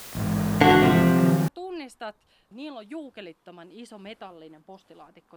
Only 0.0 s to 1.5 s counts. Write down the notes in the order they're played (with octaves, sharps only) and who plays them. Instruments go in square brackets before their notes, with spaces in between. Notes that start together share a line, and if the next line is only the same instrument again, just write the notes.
[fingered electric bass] A1 G#2
[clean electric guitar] D3 F#4
C3 F3
[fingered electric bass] D#3 F#3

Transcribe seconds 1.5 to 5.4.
tunnistat, niillä on juukelittoman iso metallinen postilaatikko